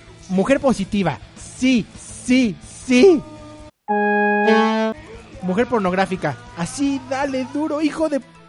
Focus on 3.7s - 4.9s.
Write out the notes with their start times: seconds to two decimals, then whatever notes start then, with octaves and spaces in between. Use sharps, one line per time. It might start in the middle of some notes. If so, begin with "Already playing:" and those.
3.90 G#3 G#5
4.46 A3